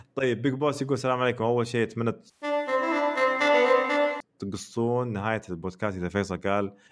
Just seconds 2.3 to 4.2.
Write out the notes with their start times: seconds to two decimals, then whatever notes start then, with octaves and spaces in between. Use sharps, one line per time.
2.43 D4
2.68 C4
2.82 E4
2.92 D4
3.16 C4
3.40 D4
3.54 B3
3.65 C4
3.89 D4